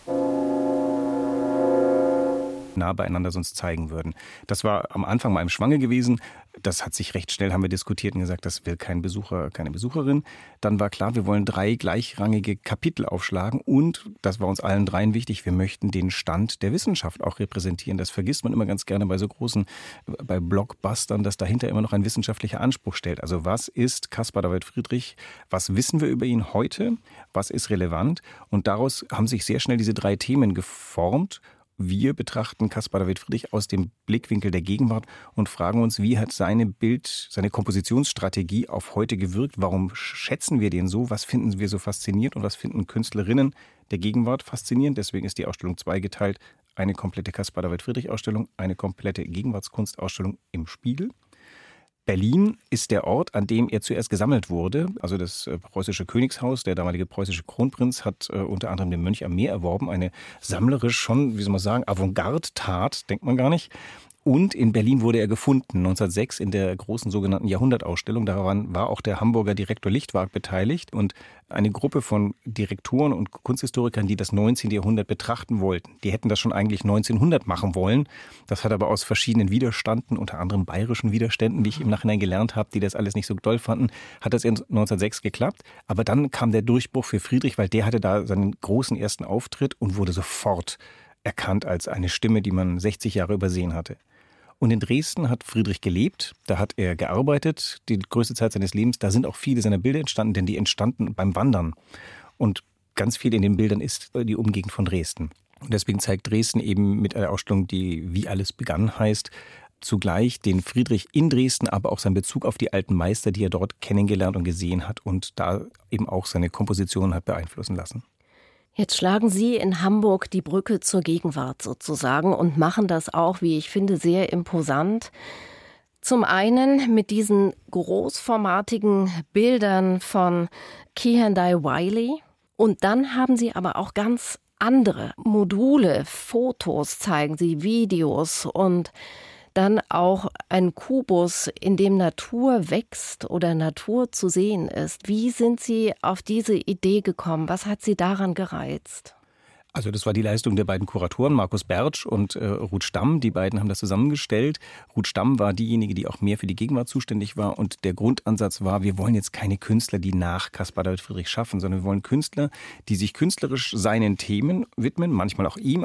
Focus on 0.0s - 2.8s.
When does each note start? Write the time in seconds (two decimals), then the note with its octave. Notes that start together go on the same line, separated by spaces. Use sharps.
0.08 B2 F3 C#4